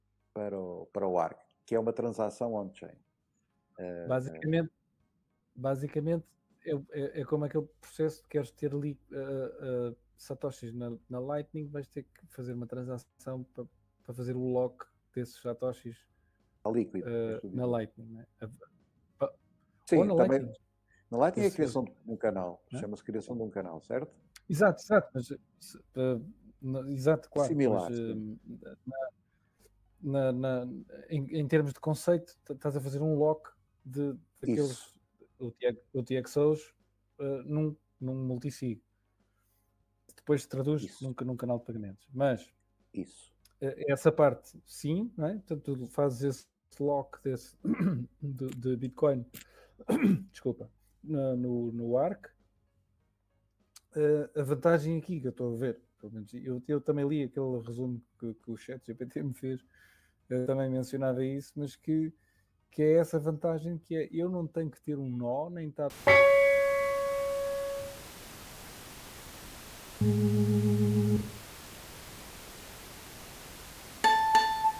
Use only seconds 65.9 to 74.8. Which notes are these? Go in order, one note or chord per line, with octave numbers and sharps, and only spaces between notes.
C#5 B6 C#7
A2 G#3
A5
A5